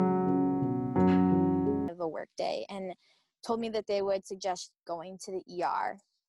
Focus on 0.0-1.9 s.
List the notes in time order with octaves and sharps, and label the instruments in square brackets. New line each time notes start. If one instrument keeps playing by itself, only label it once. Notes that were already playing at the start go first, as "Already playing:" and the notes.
Already playing: [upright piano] C#2 G#3 [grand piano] F#3
[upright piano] C#2
B2
[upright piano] F#2 [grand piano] F#3
[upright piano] E3
G#3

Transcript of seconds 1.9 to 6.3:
of a work day. And told me that they would suggest going to the ER.